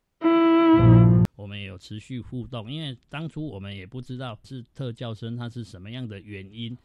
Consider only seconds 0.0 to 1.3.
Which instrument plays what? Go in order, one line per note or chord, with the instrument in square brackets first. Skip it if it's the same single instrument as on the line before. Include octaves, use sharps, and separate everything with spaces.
[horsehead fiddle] E4
[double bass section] A#1 G2 F3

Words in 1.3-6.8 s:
我们也有持续互动，因为当初我们也不知道是特教生他是什么样的原因。